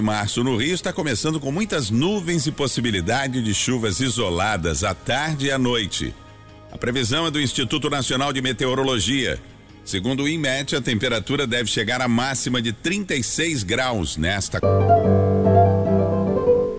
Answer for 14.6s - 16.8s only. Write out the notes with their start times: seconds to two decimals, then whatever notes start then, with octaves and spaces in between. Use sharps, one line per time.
14.63 G2 D3 G3 D5
14.80 G5
14.88 F5
14.96 E5
15.03 G2 D3 G3 D5
15.44 G2 E3 G3 E5
15.55 F5
15.65 G5
15.85 G2 E3 G3 E5
15.99 D5
16.12 C5
16.26 E2 D3 G3 D5
16.36 C5
16.47 B4
16.56 C5